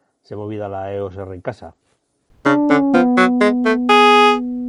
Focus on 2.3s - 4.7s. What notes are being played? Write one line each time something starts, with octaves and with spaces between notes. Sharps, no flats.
C#3 D4
D3 C#4
F3 B3
F#3
G#3
A3
G#4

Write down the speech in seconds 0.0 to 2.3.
se me la EOS R en casa,